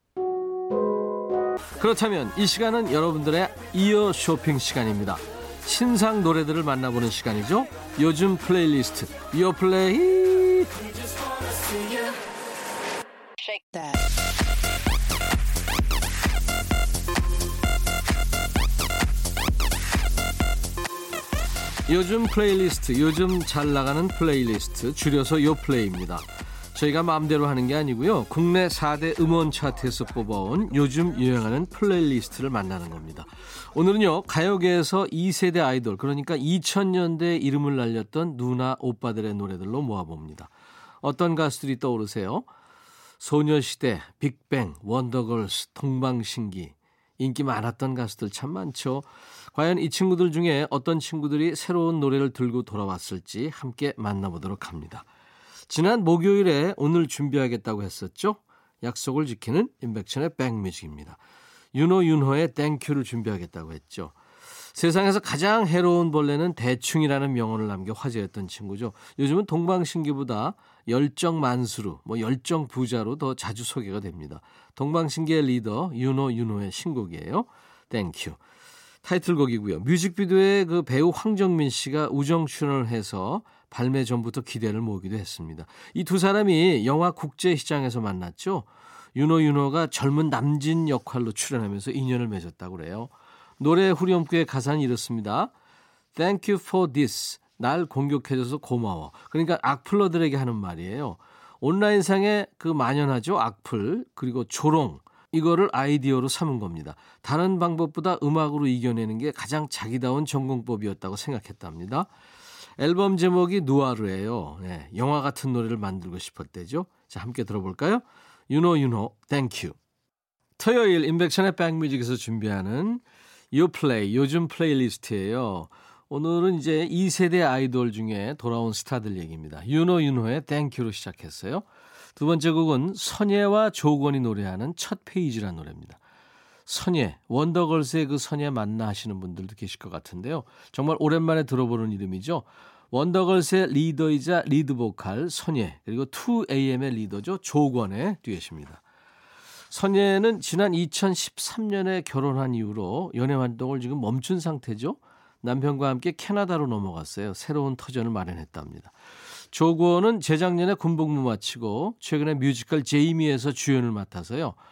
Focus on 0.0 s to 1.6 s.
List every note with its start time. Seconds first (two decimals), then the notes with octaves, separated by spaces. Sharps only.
0.17 F#4
0.70 G#3 B4 C5
1.30 F#4 D#5 F#5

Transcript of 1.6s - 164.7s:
그렇다면 이 시간은 여러분들의 이어 쇼핑 시간입니다. 신상 노래들을 만나보는 시간이죠. 요즘 플레이리스트 요플레이. 요즘 플레이리스트, 요즘 잘 나가는 플레이리스트, 줄여서 요플레이입니다. 저희가 마음대로 하는 게 아니고요. 국내 4대 음원 차트에서 뽑아온 요즘 유행하는 플레이리스트를 만나는 겁니다. 오늘은요, 가요계에서 2세대 아이돌, 그러니까 2000년대 이름을 날렸던 누나, 오빠들의 노래들로 모아봅니다. 어떤 가수들이 떠오르세요? 소녀시대, 빅뱅, 원더걸스, 동방신기, 인기 많았던 가수들 참 많죠. 과연 이 친구들 중에 어떤 친구들이 새로운 노래를 들고 돌아왔을지 함께 만나보도록 합니다. 지난 목요일에 오늘 준비하겠다고 했었죠. 약속을 지키는 임백천의 백뮤직입니다. 유노윤호의 Thank U를 준비하겠다고 했죠. 세상에서 가장 해로운 벌레는 대충이라는 명언을 남겨 화제였던 친구죠. 요즘은 동방신기보다 열정 만수르, 뭐 열정 부자로 더 자주 소개가 됩니다. 동방신기의 리더 유노윤호의 신곡이에요. Thank U. 타이틀곡이고요. 뮤직비디오에 그 배우 황정민 씨가 우정 출연을 해서 발매 전부터 기대를 모으기도 했습니다. 이 두 사람이 영화 국제시장에서 만났죠. 유노윤호가 젊은 남진 역할로 출연하면서 인연을 맺었다고 그래요. 노래 후렴구의 가사는 이렇습니다. Thank you for this. 날 공격해줘서 고마워. 그러니까 악플러들에게 하는 말이에요. 온라인상에 그 만연하죠. 악플, 그리고 조롱. 이거를 아이디어로 삼은 겁니다. 다른 방법보다 음악으로 이겨내는 게 가장 자기다운 정공법이었다고 생각했답니다. 앨범 제목이 누아르예요. 네, 영화 같은 노래를 만들고 싶을 때죠. 자, 함께 들어볼까요? 유노윤호 Thank U. 토요일 임백천의 백뮤직에서 준비하는 요플레이 요즘 플레이리스트예요. 오늘은 이제 2세대 아이돌 중에 돌아온 스타들 얘기입니다. 유노윤호의 Thank U로 시작했어요. 두 번째 곡은 선예와 조권이 노래하는 첫 페이지란 노래입니다. 선예, 원더걸스의 그 선예 맞나 하시는 분들도 계실 것 같은데요. 정말 오랜만에 들어보는 이름이죠. 원더걸스의 리더이자 리드 보컬 선예, 그리고 2AM의 리더죠. 조권의 듀엣입니다. 선예는 지난 2013년에 결혼한 이후로 연예 활동을 지금 멈춘 상태죠. 남편과 함께 캐나다로 넘어갔어요. 새로운 터전을 마련했답니다. 조건은 재작년에 군복무 마치고 최근에 뮤지컬 제이미에서 주연을 맡아서요.